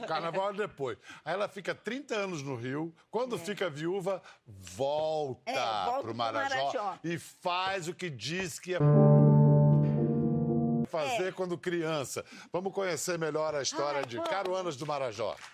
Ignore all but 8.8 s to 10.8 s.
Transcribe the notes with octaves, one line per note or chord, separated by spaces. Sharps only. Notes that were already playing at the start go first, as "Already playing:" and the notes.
Already playing: D3
A3 D4 G4
D3
A3 D4 G4
E3
A#3 F4
E3
A#3 F4